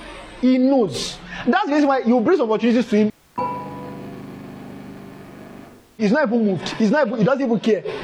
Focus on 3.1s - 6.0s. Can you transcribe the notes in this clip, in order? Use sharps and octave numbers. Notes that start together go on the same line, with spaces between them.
G1 F#2 B2 B4 G#5 B5